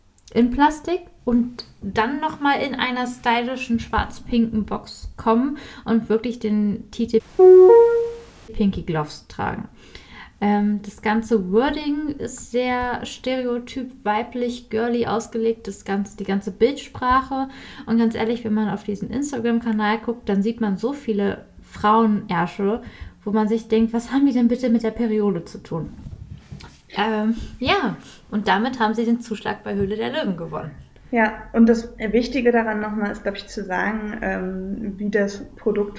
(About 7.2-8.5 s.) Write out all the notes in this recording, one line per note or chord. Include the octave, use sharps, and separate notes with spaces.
F#4
A#4